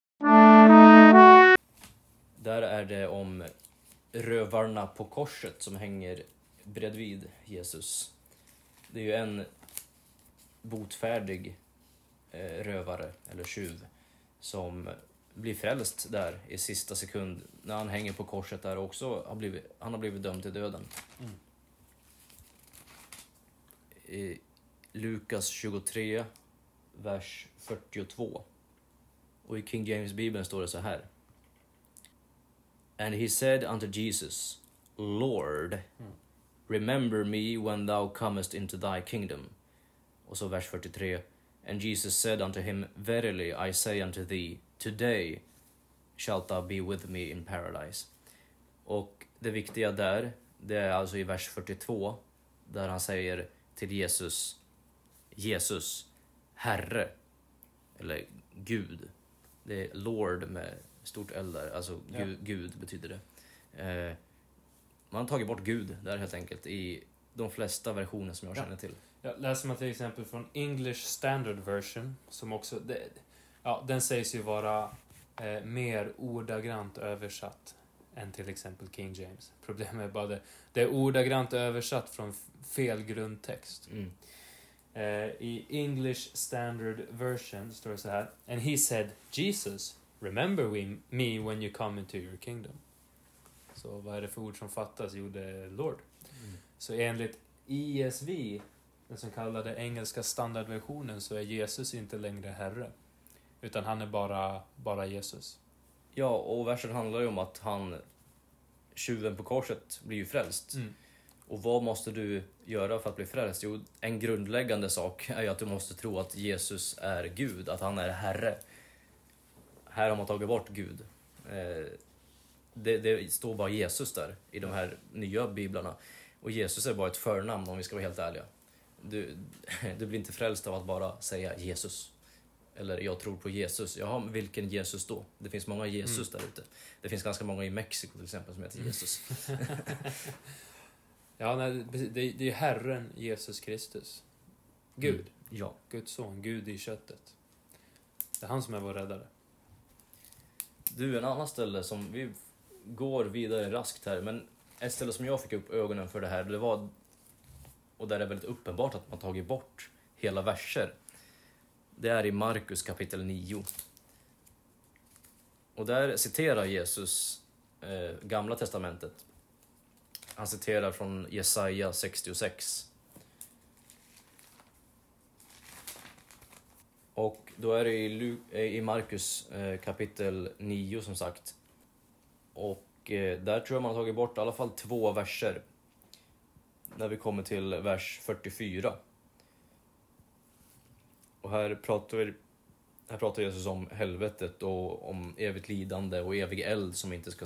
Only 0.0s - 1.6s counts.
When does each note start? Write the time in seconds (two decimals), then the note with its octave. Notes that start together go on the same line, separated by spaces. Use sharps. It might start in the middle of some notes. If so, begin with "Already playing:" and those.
0.22 A3 D4
0.68 D#4
1.12 F#4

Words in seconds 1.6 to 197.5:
Där är det om rövarna på korset som hänger bredvid Jesus. Det är ju en botfärdig eh, rövare, eller tjuv, som blir frälst där i sista sekund när han hänger på korset där också har blivit, han har blivit dömd till döden. Mm. I Lukas 23, vers 42. Och i King James Bibeln står det så här. And he said unto Jesus, Lord, Mm. remember me when thou comest into thy kingdom. Och så vers 43. And Jesus said unto him, Verily I say unto thee, today shalt thou be with me in paradise. Och det viktiga där, det är alltså i vers 42, där han säger till Jesus, Jesus, Herre, eller Gud. Det är Lord med stort L där, alltså Ja. Gud, Gud betyder det. Eh, man har tagit bort Gud där helt enkelt i de flesta versioner som jag Ja. känner till. Ja, läser man till exempel från English Standard Version, som också... Det, ja, den sägs ju vara eh, mer ordagrant översatt än till exempel King James. Problemet är bara det, det är ordagrant översatt från fel grundtext. Mm. Eh, I English Standard Version står det så här. And he said, Jesus, remember we, me when you come into your kingdom. Så vad är det för ord som fattas? Jo, det är Lord. Så enligt ISV, den som kallade engelska standardversionen, så är Jesus inte längre Herre. Utan han är bara, bara Jesus. Ja, och versen handlar ju om att han, tjuven på korset, blir ju frälst. Mm. Och vad måste du göra för att bli frälst? Jo, en grundläggande sak är ju att du måste tro att Jesus är Gud, att han är Herre. Här har man tagit bort Gud. Eh, Det, det står bara Jesus där i de här nya biblarna. Och Jesus är bara ett förnamn om vi ska vara helt ärliga. Du, du blir inte frälst av att bara säga Jesus. Eller jag tror på Jesus. Jaha, vilken Jesus då? Det finns många Jesus där ute. Det finns ganska många i Mexiko till exempel som heter Jesus. Ja, nej, det, det är Herren Jesus Kristus. Gud. Mm. Ja. Guds son. Gud i köttet. Det är han som är vår räddare. Du, en annan ställe som vi går vidare raskt här, men ett ställe som jag fick upp ögonen för det här, det var, och där det är väldigt uppenbart att man tagit bort hela verser. Det är i Markus kapitel 9. Och där citerar Jesus eh, Gamla Testamentet. Han citerar från Jesaja 66. Och då är det i, Lu- eh, i Markus eh, kapitel 9 som sagt. Och eh, där tror jag man har tagit bort i alla fall två verser. När vi kommer till vers 44. Och här pratar, vi, här pratar Jesus om helvetet och om evigt lidande och evig eld som inte ska